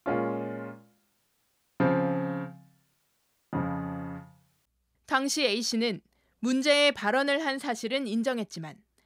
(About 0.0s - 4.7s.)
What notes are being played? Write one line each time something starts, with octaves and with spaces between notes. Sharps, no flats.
A#2 G#3 C#4 F4
C#3 F3 C4
F2 C#3 F3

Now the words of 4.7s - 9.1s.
당시 A씨는 문제의 발언을 한 사실은 인정했지만